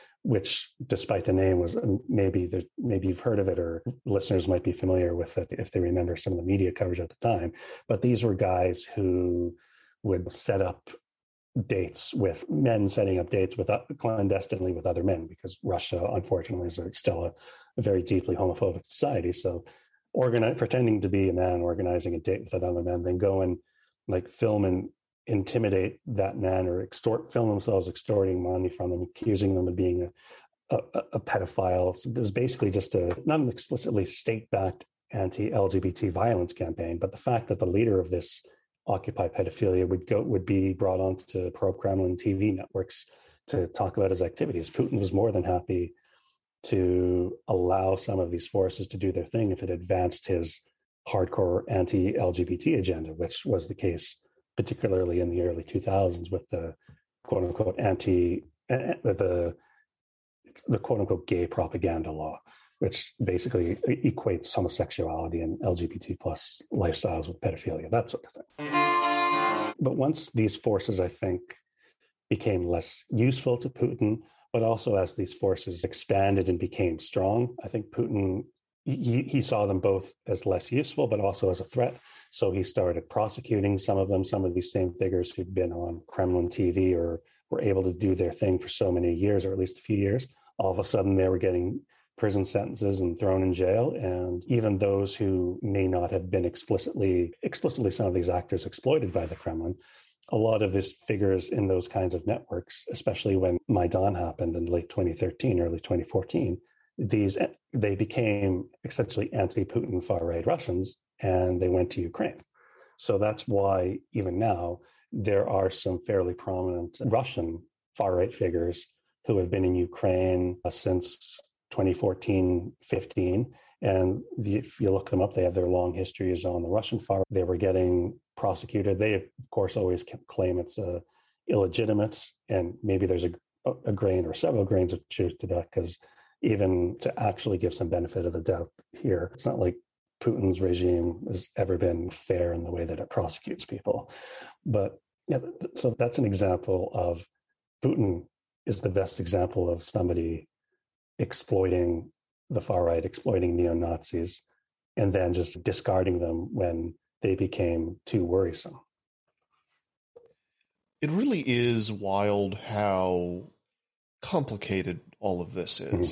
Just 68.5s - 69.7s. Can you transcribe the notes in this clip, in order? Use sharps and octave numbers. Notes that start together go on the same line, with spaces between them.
D3
C3
D3 F4
F4
A2
G#2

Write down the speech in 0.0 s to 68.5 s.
which, despite the name, was um, maybe maybe you've heard of it or listeners might be familiar with it if they remember some of the media coverage at the time. But these were guys who would set up dates with men setting up dates with uh, clandestinely with other men because Russia, unfortunately, is still a, a very deeply homophobic society. So organize, pretending to be a man organizing a date with another man, then go and like film and intimidate that man or extort, film themselves extorting money from them, accusing them of being a, a, a pedophile. So it was basically just a not an explicitly state-backed anti-LGBT violence campaign, but the fact that the leader of this Occupy pedophilia would go would be brought onto pro-Kremlin TV networks to talk about his activities. Putin was more than happy to allow some of these forces to do their thing if it advanced his hardcore anti LGBT agenda, which was the case particularly in the early 2000s with the quote unquote anti uh, the the quote unquote gay propaganda law, which basically equates homosexuality and LGBT plus lifestyles with pedophilia, that sort of thing.